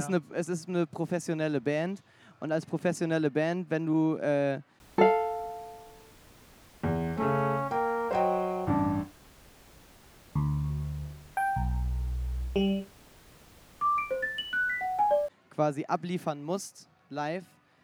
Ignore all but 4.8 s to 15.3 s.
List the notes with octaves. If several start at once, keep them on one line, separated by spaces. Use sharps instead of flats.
A4 F5
E2
C#3 A3 C#4
A#3 G5
F#3 C5 D#5 G5
A1 G2 D4
D2
G5
B1
G3
D6
D7
C5
A6
F#7
F#6
B6
F#5
G#5
D5